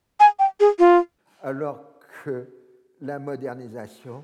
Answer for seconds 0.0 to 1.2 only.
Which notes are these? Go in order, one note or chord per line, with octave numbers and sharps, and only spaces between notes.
G#5
G5
G#4
F4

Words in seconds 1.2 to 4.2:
alors que la modernisation